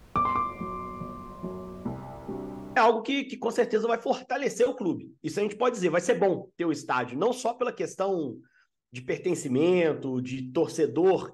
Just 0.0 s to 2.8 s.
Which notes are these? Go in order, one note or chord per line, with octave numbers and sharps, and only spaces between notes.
G1 D6
C6
D6
F#2 F#3
G1
F#2 F#3
C2
C3 G3 D4 F#4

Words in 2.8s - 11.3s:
algo que, que com certeza vai fortalecer o clube. Isso a gente pode dizer, vai ser bom ter o estádio, não só pela questão de pertencimento, de torcedor